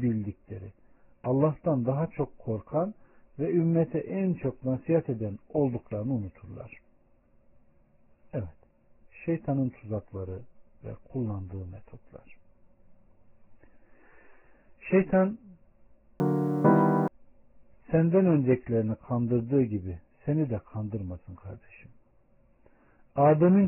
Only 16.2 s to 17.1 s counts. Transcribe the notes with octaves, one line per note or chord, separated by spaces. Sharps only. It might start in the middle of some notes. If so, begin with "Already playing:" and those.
Already playing: D3 F#3 A#3
D#3 G3 B3 E4